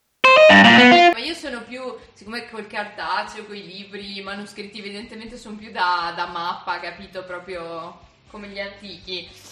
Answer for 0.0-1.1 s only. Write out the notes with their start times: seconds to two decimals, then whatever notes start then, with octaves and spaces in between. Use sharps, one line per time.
0.25 C5
0.37 D#5
0.49 G2
0.64 A#2
0.78 B3
0.92 F4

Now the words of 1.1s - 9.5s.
ma io sono più, siccome col cartaceo, con i libri, i manoscritti, evidentemente sono più da, da mappa, capito? Proprio come gli antichi.